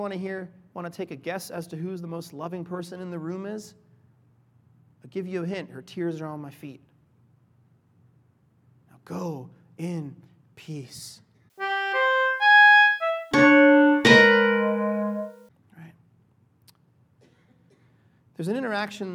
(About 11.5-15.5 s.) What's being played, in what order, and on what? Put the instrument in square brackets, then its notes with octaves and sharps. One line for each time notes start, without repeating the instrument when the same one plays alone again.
[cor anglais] G4
C5
G#5
E5
[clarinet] D4 [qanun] C#5
[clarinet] G#3 [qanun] A#4 B4 A#5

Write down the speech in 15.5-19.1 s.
Right? There's an interaction